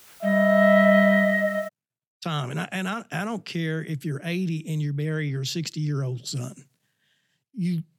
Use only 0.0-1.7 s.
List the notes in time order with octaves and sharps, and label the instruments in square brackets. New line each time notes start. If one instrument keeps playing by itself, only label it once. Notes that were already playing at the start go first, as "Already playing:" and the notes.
[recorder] G3 [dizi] D#5 [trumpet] E5